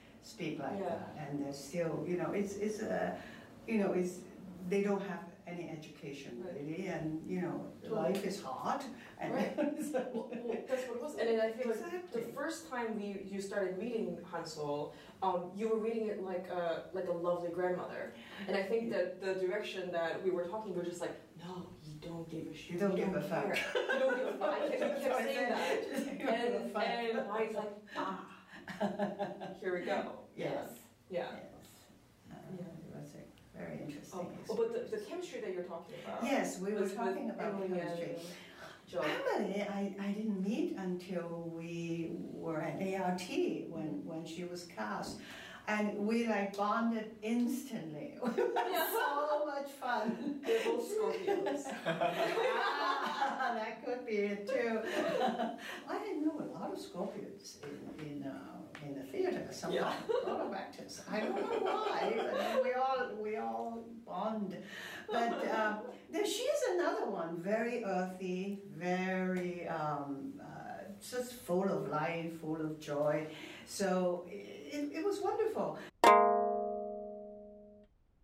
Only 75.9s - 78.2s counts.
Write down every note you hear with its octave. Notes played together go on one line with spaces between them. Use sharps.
G#3 A#3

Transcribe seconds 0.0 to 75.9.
speak like yeah. that, and they're still, you know, it's it's a, you know, it's they don't have any education right. really, and you know, totally. life is hard. And right. so, well, well, that's what it was. And then I feel exactly. like the first time we you started reading Han Sol, um, you were reading it like a like a lovely grandmother. And I think that the direction that we were talking, we were just like, no, you don't give a shit. You don't, you give don't a fuck. you don't give a fuck. I kept, kept saying that. And, and I was like, ah. Here we go. Yes. Yeah. Yes. Uh, yeah. That's very interesting. Oh, but the, the chemistry that you're talking about. Yes, we were talking about Emily chemistry. Emily, I, I didn't meet until we were at ART when, when she was cast. And we like bonded instantly. It was so much fun. They're both Scorpios. that could be it too. I know a lot of Scorpios in, in uh, in the theater. Some yeah. a lot of actors. I don't know why, but we all we all bond. But um, then she's another one, very earthy, very um, uh, just full of life, full of joy. So it, it, was wonderful.